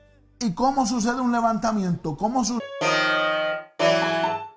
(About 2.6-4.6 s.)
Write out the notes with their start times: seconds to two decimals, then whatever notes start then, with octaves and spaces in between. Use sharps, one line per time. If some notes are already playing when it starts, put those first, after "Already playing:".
Already playing: C#5
2.81 D#3 F3
3.79 E3 F#3 D5
4.02 G#5
4.23 A5